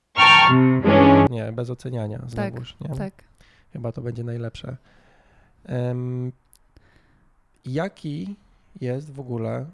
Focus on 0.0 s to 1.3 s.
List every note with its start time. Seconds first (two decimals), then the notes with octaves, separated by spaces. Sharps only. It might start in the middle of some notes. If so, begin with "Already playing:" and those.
0.17 G5 A5 A#5 C#6 F6
0.49 C3
0.83 G2 E3 G#3 C#4 D4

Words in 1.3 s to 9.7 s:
nie, bez oceniania znowuż, tak, nie? Tak. Chyba to będzie najlepsze. Um, jaki jest w ogóle,